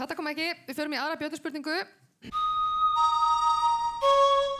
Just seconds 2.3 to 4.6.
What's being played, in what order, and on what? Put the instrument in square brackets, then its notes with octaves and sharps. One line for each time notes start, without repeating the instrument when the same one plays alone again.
[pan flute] D#6
[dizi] A#5
[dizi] C#5 [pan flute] C#6